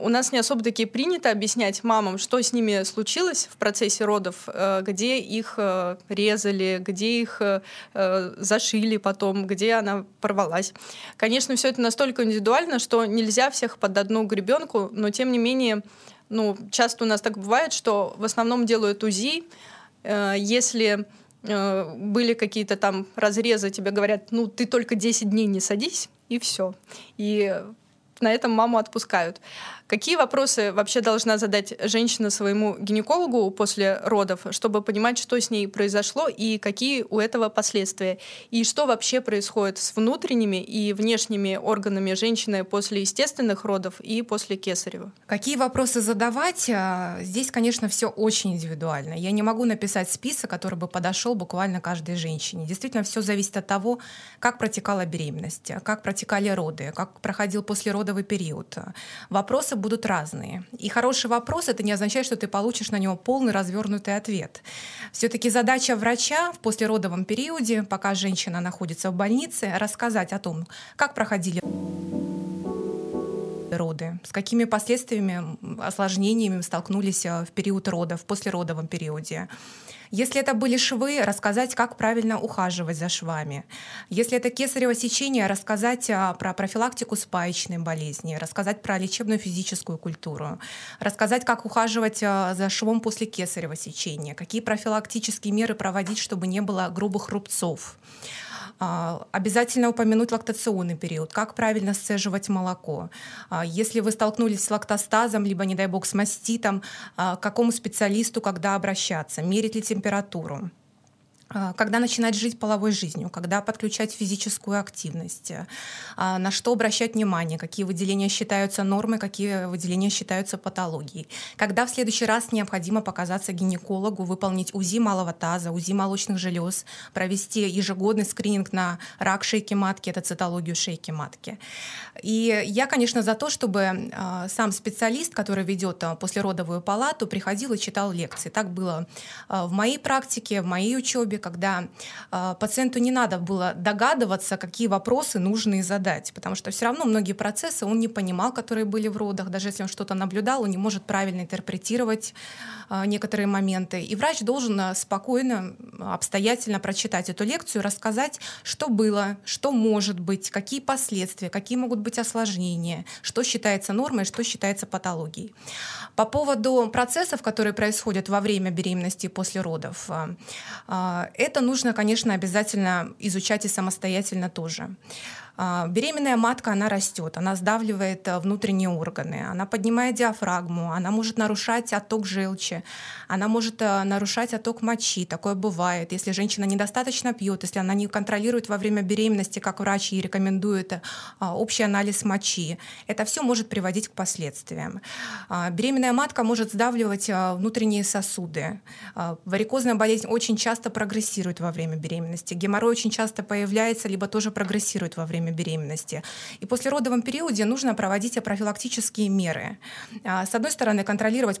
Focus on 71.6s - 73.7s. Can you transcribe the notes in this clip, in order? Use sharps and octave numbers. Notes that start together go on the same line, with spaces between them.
F#2 E3 B3 D4
F#2 E3 B3 D4
E3 G3 B3 F#4 A4
E3 G3 B3 F#4 A4